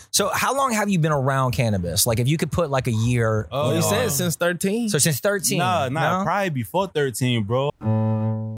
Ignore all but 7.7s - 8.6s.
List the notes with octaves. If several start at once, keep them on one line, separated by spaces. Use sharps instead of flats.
A2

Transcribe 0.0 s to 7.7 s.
So how long have you been around cannabis? Like, if you could put like a year. Oh, you he know, said since thirteen. so since thirteen. Nah, nah, no? probably before 13, bro.